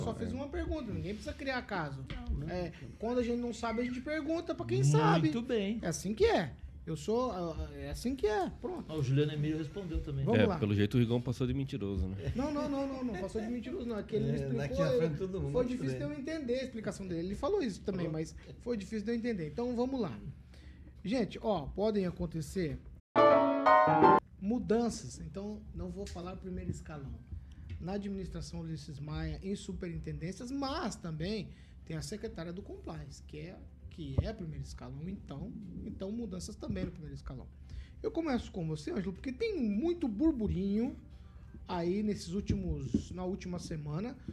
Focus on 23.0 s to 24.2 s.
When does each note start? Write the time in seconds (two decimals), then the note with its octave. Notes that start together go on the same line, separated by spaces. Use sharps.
23.16 D4 E4 A4 D5
23.30 C#4 E5 A#5
23.66 D#5 F#5 A#5 C6
23.87 D#3 G#5
24.01 C#2 G3 A#4 A5 C6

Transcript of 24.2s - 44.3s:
mudanças. Então não vou falar primeiro escalão. Na administração Ulisses Maia, em superintendências, mas também tem a secretária do Compliance, que é que é primeiro escalão, então, então mudanças também no primeiro escalão. Eu começo com você, Ângelo, porque tem muito burburinho aí nesses últimos na última semana